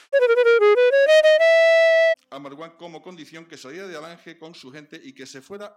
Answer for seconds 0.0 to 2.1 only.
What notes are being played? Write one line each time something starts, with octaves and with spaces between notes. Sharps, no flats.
C#5
B4
A#4
B4
A#4
G#4
B4
C#5
D#5
D#5
E5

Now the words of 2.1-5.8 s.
a Marwan como condición que saliera de Alange con su gente y que se fuera